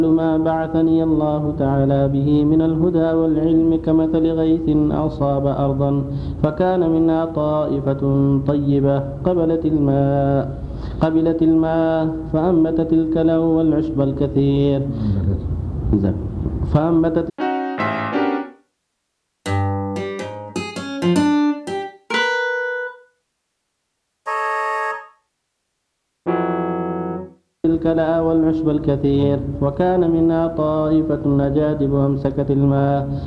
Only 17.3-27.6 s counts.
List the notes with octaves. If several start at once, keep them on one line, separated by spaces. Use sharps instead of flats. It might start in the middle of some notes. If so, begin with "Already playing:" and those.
C#4 D#4 F#4
A1 G#2 E5
B3 C#4 D4 F#4 G4 A#4
G2
G3
G#2
G#4
C#4
F3
D4
G4
A#4 B4
A4 C#5 D#5 A#5
F2 E3 F#3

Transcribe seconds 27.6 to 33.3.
الكلاء والعشب الكثير وكان منها طائفة نجادب أمسكت الماء